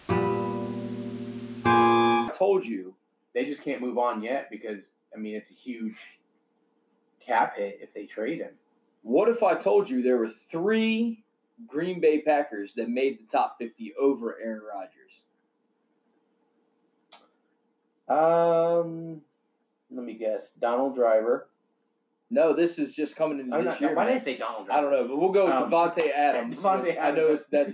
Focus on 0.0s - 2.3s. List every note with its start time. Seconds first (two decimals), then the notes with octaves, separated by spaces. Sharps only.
0.09 A#2 G3 B3
1.65 A#2 B3 G#4 C5 G#5 D6